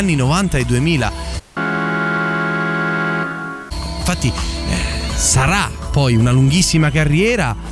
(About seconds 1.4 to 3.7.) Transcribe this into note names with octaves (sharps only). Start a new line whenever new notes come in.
E3 G#3 C#4 F4 F#4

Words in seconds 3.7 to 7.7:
Infatti eh, sarà poi una lunghissima carriera